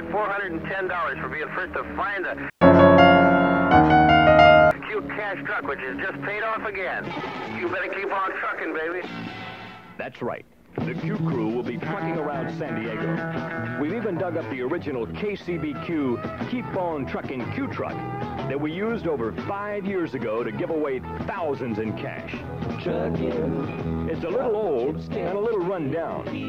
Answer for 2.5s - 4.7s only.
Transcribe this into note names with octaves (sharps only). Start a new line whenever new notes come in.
F#1 F#2 F3 C#5
C#5
F5
D#2 D#3 F#5
F#5
F5
D#5
F5
D#5